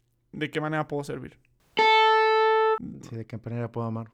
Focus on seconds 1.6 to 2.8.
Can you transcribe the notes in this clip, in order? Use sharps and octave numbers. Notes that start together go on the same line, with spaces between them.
A4